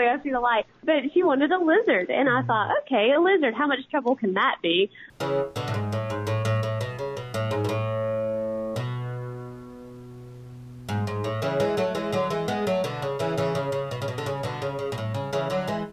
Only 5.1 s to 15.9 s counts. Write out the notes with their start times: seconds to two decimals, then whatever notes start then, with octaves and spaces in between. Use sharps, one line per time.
5.20 C#3 E3
5.56 B2 D3
5.68 A2
5.74 G#2
5.92 A2
6.10 G#2
6.27 A2
6.45 A2
6.63 A2
6.81 B2
6.99 C#3
7.17 B2
7.34 A2
7.51 G#2
7.64 B2
7.69 A2
8.76 B2
10.89 G#2
11.07 G#2
11.24 A2
11.42 C#3 E3
11.60 E3 G#3
11.77 F#3 A3
11.95 E3 G#3
12.12 D3 F#3
12.30 E3 G#3
12.48 G#3 B3
12.67 F#3 A3
12.84 B2 D3
13.02 C#3
13.19 C#3 E3
13.38 C#3 E3
13.55 C#3
13.72 C#3
13.91 B2
14.02 C#3
14.08 B2
14.18 D3
14.26 C#3
14.43 B2 D3
14.62 C#3
14.79 C#3
14.92 B2
14.98 A2
15.14 C#3
15.33 C#3 E3
15.50 D3 F#3
15.67 E3 G#3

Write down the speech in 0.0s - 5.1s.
I see the light. But she wanted a lizard, and I thought, okay, a lizard, how much trouble can that be?